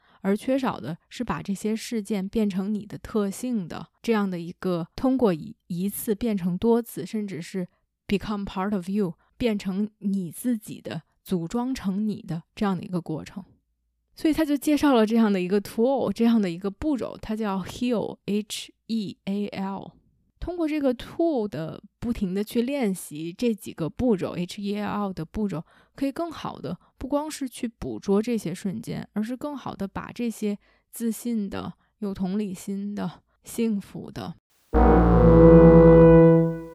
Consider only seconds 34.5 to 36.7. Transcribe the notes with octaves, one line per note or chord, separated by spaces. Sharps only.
A#1 F#2 D#3 B3
E3 B4